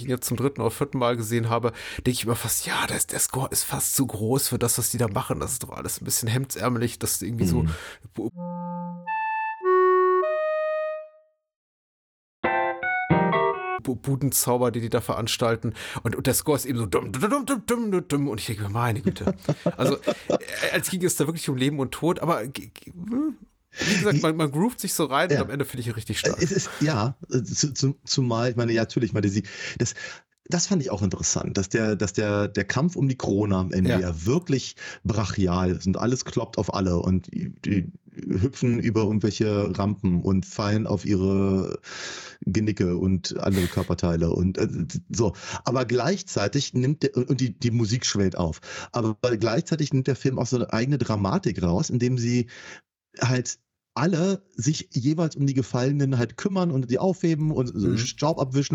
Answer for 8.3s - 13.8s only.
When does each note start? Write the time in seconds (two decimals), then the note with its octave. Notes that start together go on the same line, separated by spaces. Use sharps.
8.33 F3
9.07 A5
9.63 F#4
10.23 D#5
12.44 F4 C5 E5 G5 A5
12.83 F#5
13.10 D#3 F3 G3 D#4
13.32 G4 A#4 E5 C#6
13.53 F#4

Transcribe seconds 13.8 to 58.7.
Budenzauber, die die da veranstalten. Und, und der Score ist eben so dumm, dumm, dumm, dumm, dumm. Und ich denke mir, meine Güte. Also, äh, als ging es da wirklich um Leben und Tod, aber wie gesagt, man, man groovt sich so rein ja. und am Ende finde ich ihn richtig stark. Es ist, ja, zu, zumal, ich meine, ja, natürlich, ich meine, sie, das, das fand ich auch interessant, dass der, dass der, der Kampf um die Krone am Ende ja, ja wirklich brachial ist und alles kloppt auf alle und die, die hüpfen über irgendwelche Rampen und fallen auf ihre Genicke und andere Körperteile und äh, so. Aber gleichzeitig nimmt der, und die, die Musik schwellt auf. Aber gleichzeitig nimmt der Film auch so eine eigene Dramatik raus, indem sie halt alle sich jeweils um die Gefallenen halt kümmern und die aufheben und mhm. Staub abwischen